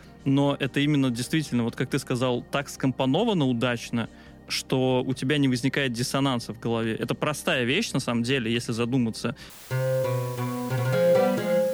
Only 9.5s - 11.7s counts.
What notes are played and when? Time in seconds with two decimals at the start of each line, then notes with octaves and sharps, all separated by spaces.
9.71 C3
10.04 B2
10.37 B2
10.70 C3
10.78 B2
10.85 C3
10.92 F3 G#3
11.15 G3 B3
11.37 F3 G#3